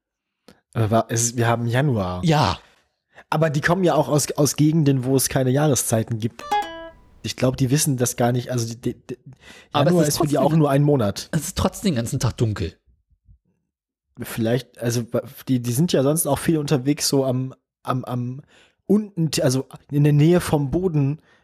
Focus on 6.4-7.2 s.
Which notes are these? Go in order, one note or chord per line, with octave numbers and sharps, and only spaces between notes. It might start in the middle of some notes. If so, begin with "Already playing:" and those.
D5
G#4
E4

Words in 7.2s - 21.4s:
Ich glaube, die wissen das gar nicht. Also die, die, die Aber Januar es ist ist für die auch nur ein Monat. es ist trotzdem den ganzen Tag dunkel. Vielleicht, also die, die sind ja sonst auch viel unterwegs so am, am, am unten, also in der Nähe vom Boden